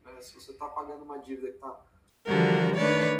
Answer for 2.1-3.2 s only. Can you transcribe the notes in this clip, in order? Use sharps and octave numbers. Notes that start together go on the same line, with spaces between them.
D3 E3 F3 G3 F#4 A#4
D#3 A3 D4 B4 C#5 D5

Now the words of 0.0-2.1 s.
Né? Se você está pagando uma dívida que está